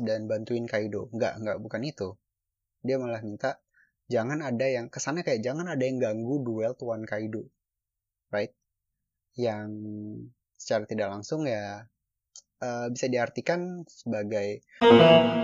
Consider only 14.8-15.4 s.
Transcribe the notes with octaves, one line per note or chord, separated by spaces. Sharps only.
A#3
A#2
E3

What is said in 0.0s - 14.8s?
dan bantuin Kaido. Nggak, nggak bukan itu. Dia malah minta jangan ada yang ke sana kayak jangan ada yang ganggu duel Tuan Kaido. Right? yang secara tidak langsung ya uh, bisa diartikan sebagai